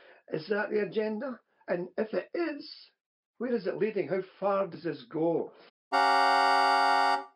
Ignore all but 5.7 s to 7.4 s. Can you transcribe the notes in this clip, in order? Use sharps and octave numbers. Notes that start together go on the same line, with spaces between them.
C#4 G4 F5 F#5 A#5